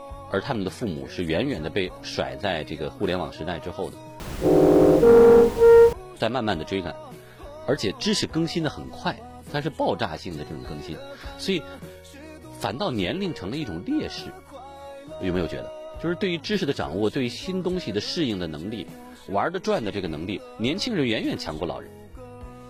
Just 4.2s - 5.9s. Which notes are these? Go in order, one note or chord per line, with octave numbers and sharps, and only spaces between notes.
D#3 E3 D4 F#4 G#4 C5
D2 G#3 B3 A#4
A#4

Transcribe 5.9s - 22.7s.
在慢慢的追赶，而且知识更新的很快，它是爆炸性的这种更新，所以反倒年龄成了一种劣势，有没有觉得？就是对于知识的掌握，对于新东西的适应的能力，玩的转的这个能力，年轻人远远强过老人。